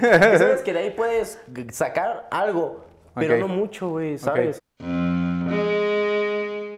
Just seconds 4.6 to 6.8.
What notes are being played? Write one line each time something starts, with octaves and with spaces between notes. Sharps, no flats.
F2
G#3